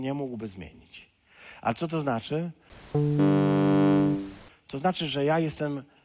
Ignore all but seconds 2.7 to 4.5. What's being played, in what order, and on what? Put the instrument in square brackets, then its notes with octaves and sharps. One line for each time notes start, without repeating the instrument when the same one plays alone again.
[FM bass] D3
[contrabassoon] G2